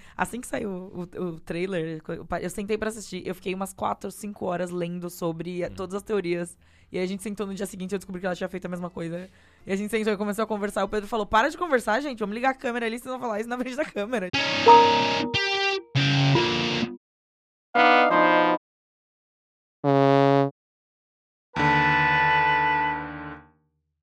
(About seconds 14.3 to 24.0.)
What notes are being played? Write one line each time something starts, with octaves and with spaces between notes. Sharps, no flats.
C#4 D#4
A#4 A#5 D#6
G4
C#3 G5
D3 A#3 F4
B3 D4 D#4 D#5 F5
B2 F3 D#4 B4 C5
C#3
D#2 D3 B4 A5